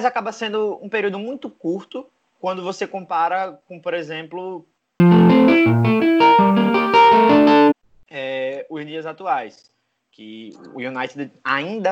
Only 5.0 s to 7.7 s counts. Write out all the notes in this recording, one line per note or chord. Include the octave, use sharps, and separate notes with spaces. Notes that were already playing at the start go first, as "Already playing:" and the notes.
Already playing: F3
A3
C4
E4
A#2
A3
E4
A#4
G3
A#3
G4
A#4
A3
D4
A4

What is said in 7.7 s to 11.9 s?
é, os dias atuais, que o United ainda